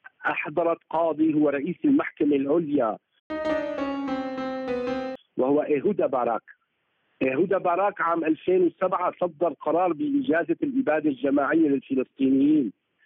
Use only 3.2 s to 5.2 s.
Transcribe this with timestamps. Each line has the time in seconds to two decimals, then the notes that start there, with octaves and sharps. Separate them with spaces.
3.30 D#4
3.45 D#4
3.49 D4
3.78 C#4
4.08 C4
4.38 C4
4.68 B3
4.87 C4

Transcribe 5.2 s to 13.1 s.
وهو إيهودا باراك إيهودا باراك عام 2007 صدر قرار بإجازة الإبادة الجماعية للفلسطينيين